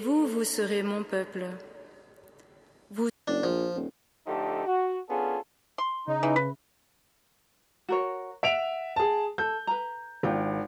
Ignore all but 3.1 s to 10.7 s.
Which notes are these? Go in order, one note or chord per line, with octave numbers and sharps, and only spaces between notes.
F#1 D4
A#1 F3
D#1
D3 F3 A3 D#4 G4 A4
F#4
B3 C#4 D4 F4 G#4 A4
C6
C#3 D#4
C#3 E3
B4
F#4 A#4 C#5
E5 F#5 D7 F7
G#4 A5
A4 G6
B4 A#5
G#1 D4 F4 G5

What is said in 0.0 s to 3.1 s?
vous, vous serez mon peuple. Vous